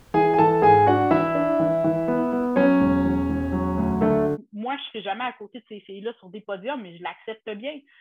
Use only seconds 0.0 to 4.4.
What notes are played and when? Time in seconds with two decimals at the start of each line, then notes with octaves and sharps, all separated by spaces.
0.14 E3 G#4 G#5
0.34 G#5
0.38 E3 A4 A5
0.62 G#2 G#4 G#5
0.86 D4 F#4 F#5
1.11 E3 E4 E5
1.35 D4
1.60 E3
1.84 E3
2.08 B3
2.33 B3
2.56 F#3 C#4 C#5
2.80 E1
3.05 E1
3.29 E1
3.52 F#3
3.78 D2
4.01 D3 A3 A4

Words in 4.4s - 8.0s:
moi, je ne serai jamais à côté de ces filles-là sur des podiums, mais je l'accepte bien.